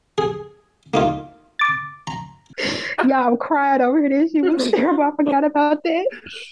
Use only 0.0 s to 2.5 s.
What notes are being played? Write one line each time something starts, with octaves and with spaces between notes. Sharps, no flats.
G#4
A#3 D#4 F4
D6 A6
A#5